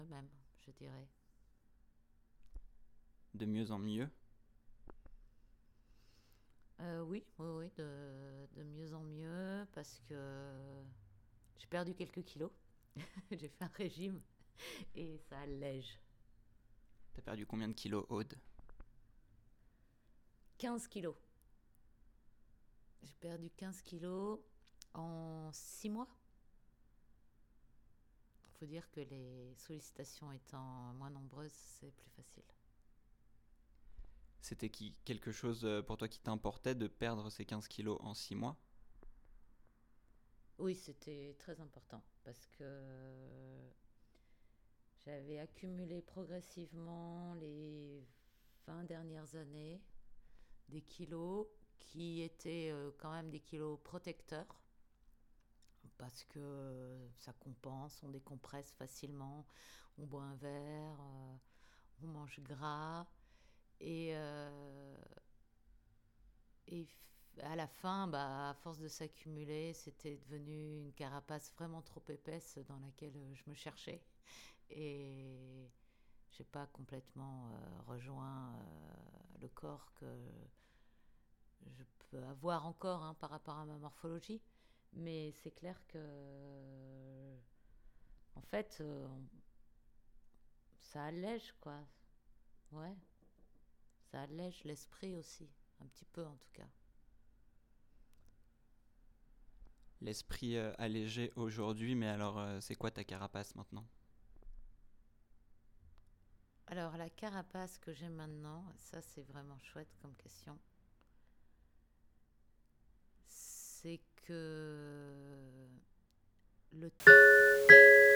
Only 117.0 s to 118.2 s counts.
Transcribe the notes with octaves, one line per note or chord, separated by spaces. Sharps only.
G#4 C#5 F#6 A6
G#4 C#5 G#6 B6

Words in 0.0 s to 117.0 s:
même, je dirais. De mieux en mieux? Euh, Oui, oui, oui, de, de, mieux en mieux parce que j'ai perdu quelques kilos. j'ai fait un régime et ça allège. T'as perdu combien de kilos, Aude? 15 kilos. J'ai perdu 15 kilos en 6 mois. Il faut dire que les sollicitations étant moins nombreuses, c'est plus facile. C'était qui, quelque chose euh, pour toi qui t'importait de perdre ces 15 kilos en 6 mois? Oui, c'était très important parce que j'avais accumulé progressivement les 20 dernières années des kilos qui étaient euh, quand même des kilos protecteurs parce que ça compense, on décompresse facilement, on boit un verre, euh, on mange gras et, euh, et à la fin, bah, à force de s'accumuler, c'était devenu une carapace vraiment trop épaisse dans laquelle je me cherchais et j'ai pas complètement rejoint le corps que je peux avoir encore hein, par rapport à ma morphologie, mais c'est clair que, en fait, euh, ça allège, quoi. Ouais. Ça allège l'esprit aussi, un petit peu en tout cas. L'esprit euh, allégé aujourd'hui, mais alors euh, c'est quoi ta carapace maintenant? Alors la carapace que j'ai maintenant, ça c'est vraiment chouette comme question c'est que le